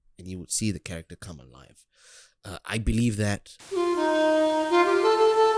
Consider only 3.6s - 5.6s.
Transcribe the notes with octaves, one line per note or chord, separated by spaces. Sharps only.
G4
F4
D#4
F4
G4
A4
A4
A4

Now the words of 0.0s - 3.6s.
and you would see the character come alive. Uh, I believe that.